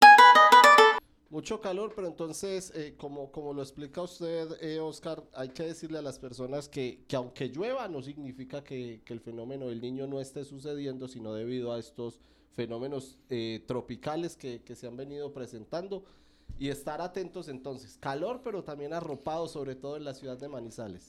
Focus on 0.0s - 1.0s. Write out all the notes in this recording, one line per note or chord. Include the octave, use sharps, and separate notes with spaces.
G#5
B4
D#5
B4
D5
A4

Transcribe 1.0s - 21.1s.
Mucho calor, pero entonces, eh, como, como lo explica usted, Oscar, hay que decirle a las personas que, que aunque llueva, no significa que, que, el fenómeno del niño no esté sucediendo, sino debido a estos fenómenos eh, tropicales que, se han venido presentando y estar atentos entonces. Calor, pero también arropado, sobre todo en la ciudad de Manizales.